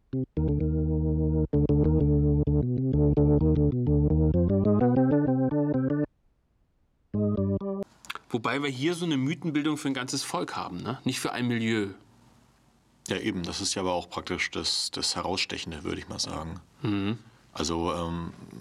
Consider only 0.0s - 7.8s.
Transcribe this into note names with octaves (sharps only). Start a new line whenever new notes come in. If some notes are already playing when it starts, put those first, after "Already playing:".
C3
D#2 D#3
D2 D3
D#2 D#3
D2 D3
D2 D3
D#2 D#3
D2 D3
D2 D3
B2
C3
D2 D3
D2 D3
D#2 D#3
D2 D3
B2
D2 D3
D#2 D#3
F2 F3
G2 G3
G#2 G#3
B2 B3
C3 C4
D3 D4
C3 C4
D3 D4
C3 C4
D3 D4
G#2 G#3
G2 G3
G3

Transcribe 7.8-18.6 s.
wobei wir hier so eine Mythenbildung für ein ganzes Volk haben, ne? nicht für ein Milieu. Ja, eben, das ist ja aber auch praktisch das, das Herausstechende, würde ich mal sagen. Also ähm,